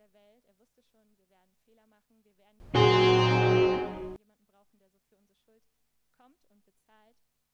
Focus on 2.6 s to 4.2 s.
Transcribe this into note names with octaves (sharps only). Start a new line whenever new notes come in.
A#2 F#3 C4 D#4 F#4 G#4 C6